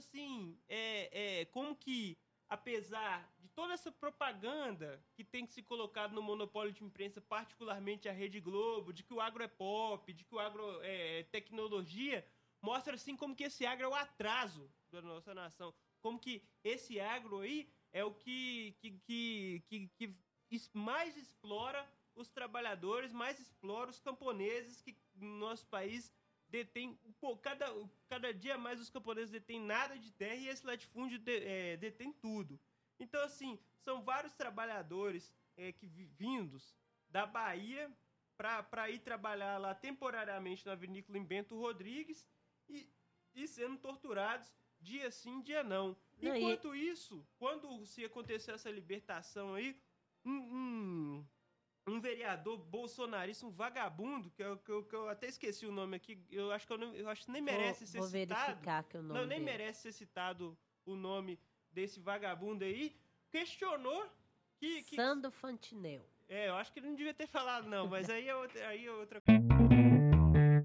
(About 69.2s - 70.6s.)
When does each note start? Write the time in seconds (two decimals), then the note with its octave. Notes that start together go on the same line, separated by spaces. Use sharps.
69.28 A#2 A3
69.50 C2
69.59 A#3
69.70 A#2 B3
69.91 D3
70.12 D#2
70.34 D3